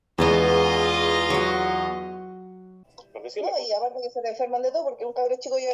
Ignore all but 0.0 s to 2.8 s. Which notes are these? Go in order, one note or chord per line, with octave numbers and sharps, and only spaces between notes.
E2 G#3 B3 C#4 F4 D#5
F#3 F#4